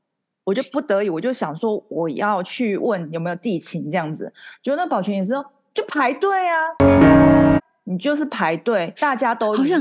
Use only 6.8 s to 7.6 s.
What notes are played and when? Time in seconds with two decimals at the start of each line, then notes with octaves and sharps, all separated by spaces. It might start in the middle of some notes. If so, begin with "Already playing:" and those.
Already playing: F#1 C#5
6.97 F#2 D#3